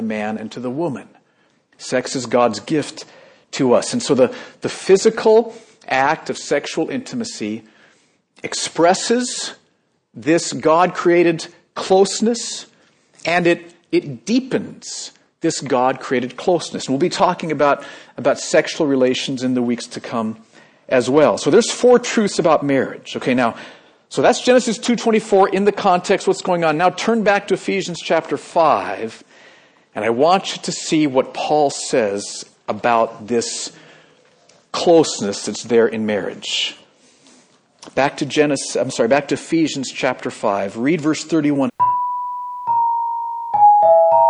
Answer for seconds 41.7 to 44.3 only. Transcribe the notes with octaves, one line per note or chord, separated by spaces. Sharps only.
B5
A#5
G#5
E5
A#5